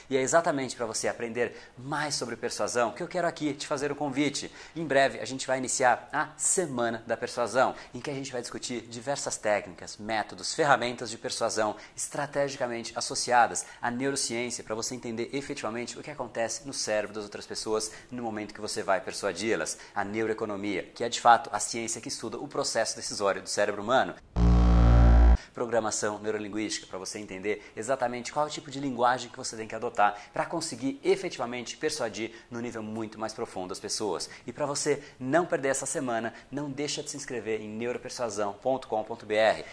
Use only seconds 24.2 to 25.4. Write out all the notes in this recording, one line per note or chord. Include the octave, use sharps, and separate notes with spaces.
A#1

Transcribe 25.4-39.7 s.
programação neurolinguística, para você entender exatamente qual é o tipo de linguagem que você tem que adotar para conseguir efetivamente persuadir no nível muito mais profundo as pessoas. E para você não perder essa semana, não deixa de se inscrever em neuropersuasão.com.br.